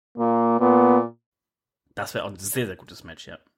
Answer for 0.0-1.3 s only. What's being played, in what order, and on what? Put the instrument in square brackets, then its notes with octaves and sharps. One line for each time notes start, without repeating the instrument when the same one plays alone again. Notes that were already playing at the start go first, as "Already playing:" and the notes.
[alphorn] A#2 [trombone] A#3
[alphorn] A#2 [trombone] B3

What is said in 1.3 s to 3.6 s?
Das wäre auch ein sehr, sehr gutes Match, ja.